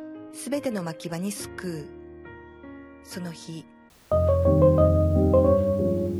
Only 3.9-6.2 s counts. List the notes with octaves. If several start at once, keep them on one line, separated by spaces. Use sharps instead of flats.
F1 D#5
C#5
D#2 D#3 G3 C4 C#5
C5
F1 D#5
D#2 D#3 G3 C4
C5
G2 C#5
F3 G#3 C#4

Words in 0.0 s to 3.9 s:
すべての牧場に救う。その日、